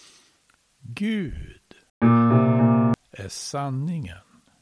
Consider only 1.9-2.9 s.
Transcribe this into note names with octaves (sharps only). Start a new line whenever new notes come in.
A#2
C3
A#2